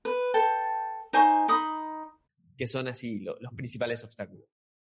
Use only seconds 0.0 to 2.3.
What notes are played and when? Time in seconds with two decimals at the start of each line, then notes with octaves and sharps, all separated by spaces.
0.05 B4
0.34 A4 G5 A5
1.13 D#4 C5 G#5 C#6
1.48 D#4 B5 D#6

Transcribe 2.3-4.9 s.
que son así los principales obstáculos?